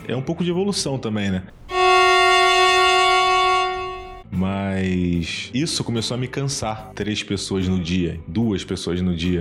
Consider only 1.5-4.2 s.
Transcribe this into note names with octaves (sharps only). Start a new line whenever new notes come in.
F#4 F5